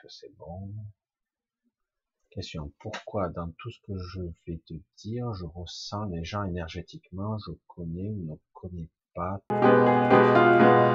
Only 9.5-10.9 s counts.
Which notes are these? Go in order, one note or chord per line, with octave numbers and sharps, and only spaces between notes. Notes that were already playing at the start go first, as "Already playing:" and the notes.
Already playing: B2 G#3 B3 G#4 A4
B2 G#3 B3 G4
G#4
B2 G#3 B3 G4
F4
B2 G#3 B3